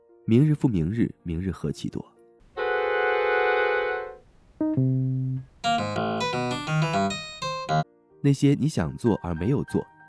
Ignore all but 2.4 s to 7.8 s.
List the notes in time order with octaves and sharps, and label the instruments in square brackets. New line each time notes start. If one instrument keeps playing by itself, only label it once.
[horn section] F#4 G#4 A4 B4 C5 F#5
[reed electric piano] D#4
C3
[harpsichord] A#3
G#2
A1
B4
B2
D4
D#3
E3
G2
D#5
C5
D#2